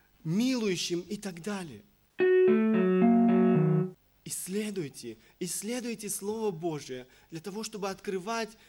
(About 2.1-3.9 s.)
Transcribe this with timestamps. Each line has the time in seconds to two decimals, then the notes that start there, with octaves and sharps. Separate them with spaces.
2.20 F#4
2.48 A3
2.74 F#3
3.02 A#3
3.29 F#3
3.55 D#3